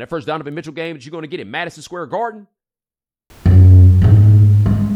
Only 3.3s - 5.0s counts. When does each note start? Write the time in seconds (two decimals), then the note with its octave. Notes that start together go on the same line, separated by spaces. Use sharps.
3.46 F#2
4.02 G#2 A3
4.66 G#3